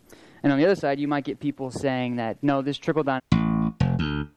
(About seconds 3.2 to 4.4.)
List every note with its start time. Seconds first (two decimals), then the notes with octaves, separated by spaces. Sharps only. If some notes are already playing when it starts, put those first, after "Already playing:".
3.32 A1
3.80 F1
3.99 D2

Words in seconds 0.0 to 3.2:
And on the other side you might get people saying that no this trickle down